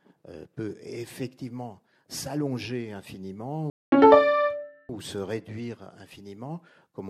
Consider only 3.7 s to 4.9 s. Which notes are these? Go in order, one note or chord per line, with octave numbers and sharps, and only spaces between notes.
C#4
A4
D5